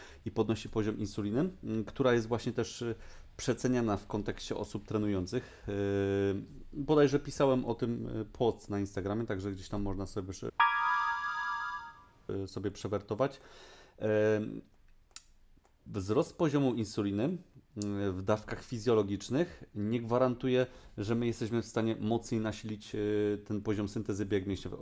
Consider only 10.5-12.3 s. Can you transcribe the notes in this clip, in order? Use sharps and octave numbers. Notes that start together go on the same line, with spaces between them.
A#5 B5 D6 D#6 F6 G#6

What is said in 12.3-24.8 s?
sobie przewertować. wzrost poziomu insuliny w dawkach fizjologicznych nie gwarantuje, że my jesteśmy w stanie mocniej nasilić e, ten poziom syntezy białek mięśniowych.